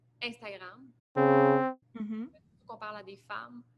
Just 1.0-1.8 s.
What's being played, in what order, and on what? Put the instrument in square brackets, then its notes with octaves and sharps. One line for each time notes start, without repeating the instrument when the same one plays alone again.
[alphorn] C#3 [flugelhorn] C4